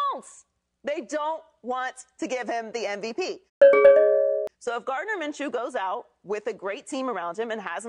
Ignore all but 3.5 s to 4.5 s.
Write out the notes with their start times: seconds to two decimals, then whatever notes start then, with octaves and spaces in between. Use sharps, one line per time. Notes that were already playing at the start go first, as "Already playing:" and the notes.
3.61 C#5
3.73 G#4
3.85 C#5
3.96 D#5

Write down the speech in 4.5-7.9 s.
So if Gardner Minshew goes out with a great team around him and has a